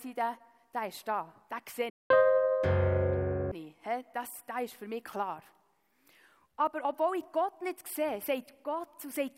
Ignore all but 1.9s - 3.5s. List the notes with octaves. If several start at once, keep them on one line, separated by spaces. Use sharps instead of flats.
C5 D#5
C#2 F#2 B3